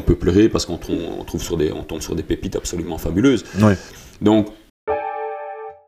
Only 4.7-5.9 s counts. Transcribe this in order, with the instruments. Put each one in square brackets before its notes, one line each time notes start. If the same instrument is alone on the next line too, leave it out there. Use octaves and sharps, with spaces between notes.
[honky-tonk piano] A4 D5 G5 G#5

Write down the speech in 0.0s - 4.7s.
peut pleurer parce qu'on trouve, on trouve sur des, on tombe sur des pépites absolument fabuleuses. Donc,